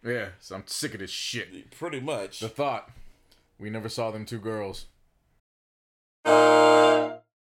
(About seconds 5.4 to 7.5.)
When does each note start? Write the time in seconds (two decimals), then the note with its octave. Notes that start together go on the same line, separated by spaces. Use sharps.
6.26 A#2 D#4 E5 F5